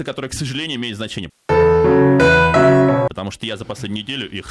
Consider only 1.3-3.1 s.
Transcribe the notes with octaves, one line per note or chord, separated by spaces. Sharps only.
E2 A4
C#3 F#3
E2 B4
C#3 F#3 E5
B2 C#5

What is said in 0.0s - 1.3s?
которые, к сожалению, имеют значение,